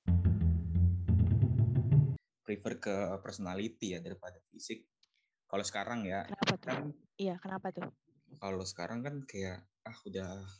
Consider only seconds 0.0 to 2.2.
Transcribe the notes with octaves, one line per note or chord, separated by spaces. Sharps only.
F2
E2 G#2
E2
F2
F2 A2
F2 A2
G#2 B2
A2 C3
A2 C3
A2 C3
B2 D3